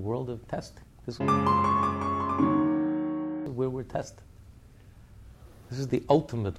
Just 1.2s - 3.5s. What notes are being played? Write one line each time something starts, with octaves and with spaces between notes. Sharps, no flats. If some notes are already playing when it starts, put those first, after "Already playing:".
Already playing: F#2 C#3 F3 G#3
D6
C6
C#6
D6
C#6
C6
D6
D#2 D#3 F#3 C#6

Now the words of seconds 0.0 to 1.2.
world of testing. This